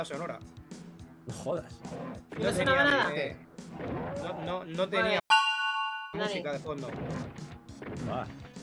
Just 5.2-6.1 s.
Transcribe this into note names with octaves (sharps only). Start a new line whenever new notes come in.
A5 C#6 F#6 F7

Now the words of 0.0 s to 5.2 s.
sonora. No jodas. ¿No sonaba nada? eh, no, no, no tenía